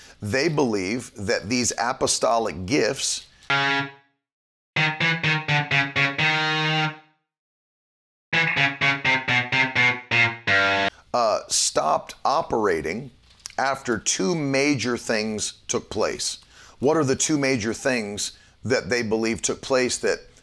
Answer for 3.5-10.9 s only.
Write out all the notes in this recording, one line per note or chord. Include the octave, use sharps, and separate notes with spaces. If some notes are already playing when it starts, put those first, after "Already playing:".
Already playing: C#3
D#3
E3
D#3
D3
C#3
C#3
D#3
E3
C#3
C#3
C3
B2
C3
B2
A#2
G2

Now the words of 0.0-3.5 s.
they believe that these apostolic gifts